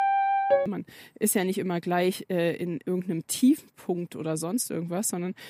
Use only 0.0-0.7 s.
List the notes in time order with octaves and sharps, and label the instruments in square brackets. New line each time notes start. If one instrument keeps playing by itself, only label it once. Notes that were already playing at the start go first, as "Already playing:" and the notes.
Already playing: [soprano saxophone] G5
[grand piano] C#5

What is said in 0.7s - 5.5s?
Man ist ja nicht immer gleich äh, in irgendeinem Tiefpunkt oder sonst irgendwas, sondern